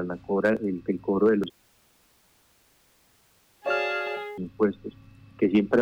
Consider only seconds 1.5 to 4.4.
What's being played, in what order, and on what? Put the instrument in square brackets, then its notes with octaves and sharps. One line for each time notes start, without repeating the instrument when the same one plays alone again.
[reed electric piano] F#4 D5 F5 [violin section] G#4 [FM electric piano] C#5 F6 [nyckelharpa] A5